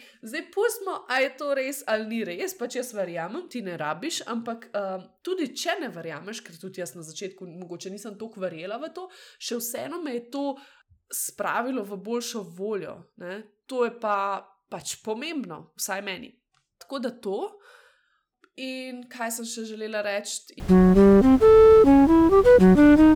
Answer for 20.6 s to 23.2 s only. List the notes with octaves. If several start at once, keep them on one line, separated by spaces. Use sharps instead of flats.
F#3
G3
C4
A4
C#4
E4
G4
B4
F#3
D4
D#4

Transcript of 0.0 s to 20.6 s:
Zdaj pustimo, a je to res ali ni res, pač jaz verjamem, ti ne rabiš, ampak uh, tudi če ne verjameš, ker tudi jaz na začetku mogoče nisem toliko verjela v to, še vseeno me je to. Spravilo v boljšo voljo, ne? to je pa pač pomembno, vsaj meni. Tako da to. In kaj sem še želela reči?